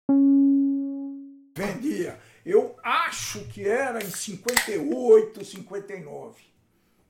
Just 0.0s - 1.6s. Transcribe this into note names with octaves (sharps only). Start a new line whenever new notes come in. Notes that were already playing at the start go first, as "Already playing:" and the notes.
C#4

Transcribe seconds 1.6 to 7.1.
Vendia. Eu acho que era em 58, 59.